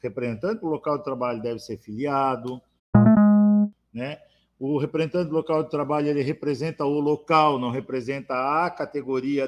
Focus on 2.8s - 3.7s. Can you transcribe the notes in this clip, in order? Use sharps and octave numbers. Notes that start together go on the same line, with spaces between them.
A#2 G#3
A3
G#3